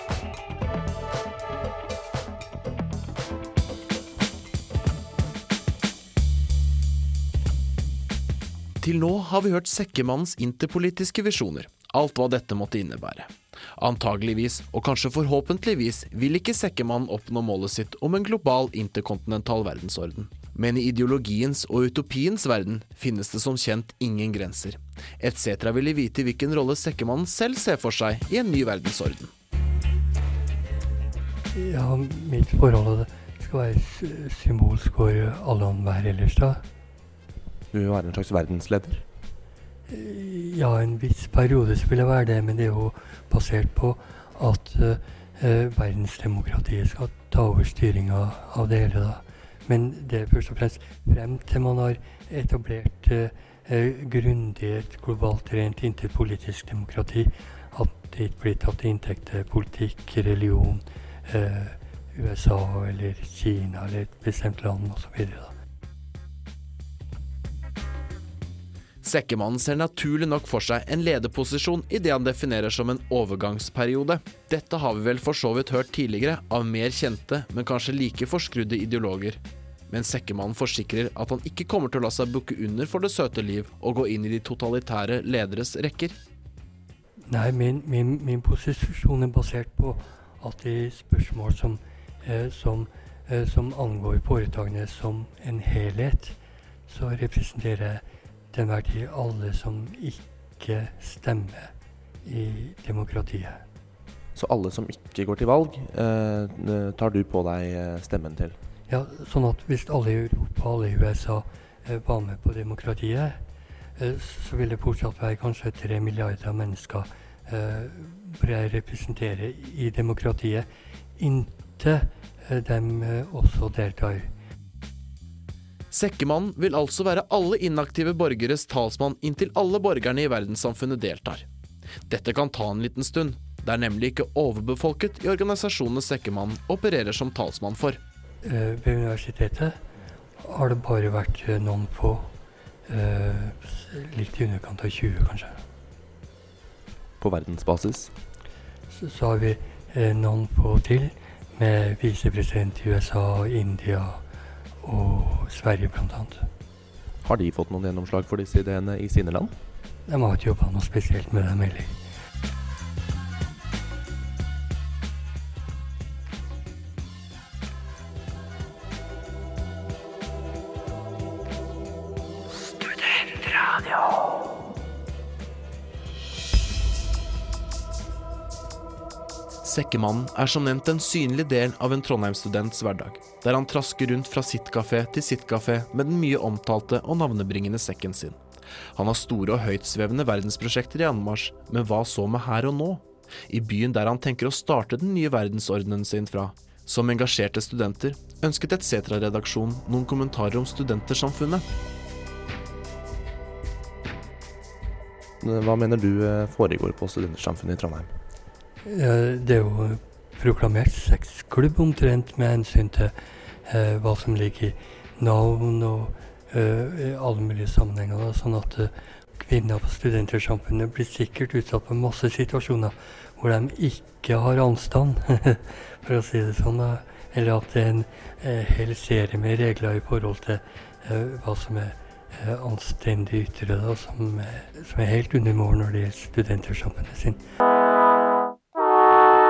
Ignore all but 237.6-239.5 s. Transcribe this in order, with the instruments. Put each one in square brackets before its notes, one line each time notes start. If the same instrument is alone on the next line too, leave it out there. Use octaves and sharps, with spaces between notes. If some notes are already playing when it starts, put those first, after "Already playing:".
Already playing: [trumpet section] G#3 B3 E4
D#4 F#4 A4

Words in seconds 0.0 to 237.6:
Til nå har vi hørt Sekkemannens interpolitiske visjoner, alt hva dette måtte innebære. Antageligvis, og kanskje forhåpentligvis, vil ikke Sekkemannen oppnå målet sitt om en global interkontinental verdensorden. Men i ideologiens og utopiens verden finnes det som kjent ingen grenser. Etc. ville vite hvilken rolle Sekkemannen selv ser for seg i en ny verdensorden. Ja, mitt forhold skal være symbolsk for alle og enhver ellers, da. Du være en slags verdensleder? Ja, en viss periode så vil jeg være det, men det er jo basert på at uh, eh, verdensdemokratiet skal ta over styringa av det hele. da. Men det er først og fremst frem til man har etablert eh, eh grundig et globalt rent interpolitisk demokrati, at det ikke blir tatt til inntekt til politikk, religion, uh, USA eller Kina eller et bestemt land osv. Sekkemannen ser naturlig nok for seg en lederposisjon i det han definerer som en overgangsperiode. Dette har vi vel for så vidt hørt tidligere av mer kjente, men kanskje like forskrudde ideologer. Men Sekkemannen forsikrer at han ikke kommer til å la seg bukke under for det søte liv og gå inn i de totalitære lederes rekker. Nei, min, min, min posisjon er basert på at de spørsmål som, eh, som, eh, som angår foretakene som en helhet, så representerer jeg til enhver tid alle som ikke stemmer i demokratiet. Så alle som ikke går til valg, eh, tar du på deg eh, stemmen til? Ja, sånn at hvis alle i Europa, og alle i USA eh, var med på demokratiet, eh, så vil det fortsatt være kanskje tre milliarder mennesker eh, jeg representerer i demokratiet, inntil eh, dem også deltar Sekkemannen vil altså være alle inaktive borgeres talsmann inntil alle borgerne i verdenssamfunnet deltar. Dette kan ta en liten stund. Det er nemlig ikke overbefolket i organisasjonene Sekkemannen opererer som talsmann for. Uh, ved universitetet har det bare vært uh, noen få. Uh, litt i underkant av 20, kanskje. På verdensbasis? Så, så har vi noen få til, med visepresident i USA, India og Sverige bl.a. Har de fått noen gjennomslag for disse ideene i sine land? De har ikke jobba noe spesielt med dem heller. Sekkemannen er som nevnt en synlig del av en Trondheim-students hverdag, der han trasker rundt fra sitt kafé til sitt kafé med den mye omtalte og navnebringende sekken sin. Han har store og høytsvevende verdensprosjekter i anmarsj, men hva så med her og nå? I byen der han tenker å starte den nye verdensordenen sin fra. Som engasjerte studenter ønsket et Setra-redaksjon noen kommentarer om studentersamfunnet. Hva mener du eh, foregår på Studentersamfunnet i Trondheim? Det er jo proklamert sexklubb omtrent med hensyn til eh, hva som ligger i navn og eh, alle mulige sammenhenger. Da, sånn at eh, kvinner på studentersamfunnet blir sikkert utsatt for masse situasjoner hvor de ikke har anstand, for å si det sånn. Da. Eller at det er en eh, hel serie med regler i forhold til eh, hva som er anstendig ytre, da, som, som, er helt under mål når det gjelder studentersamfunnet sin